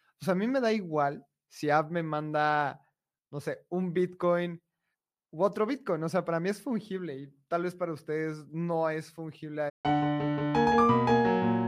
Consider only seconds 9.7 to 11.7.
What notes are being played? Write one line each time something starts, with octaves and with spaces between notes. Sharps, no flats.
D3 F#5
D3
D3
D3
A#3 G#5
A#3 G#5
D6
B2 B5
A#3 G#5
F#3
A#2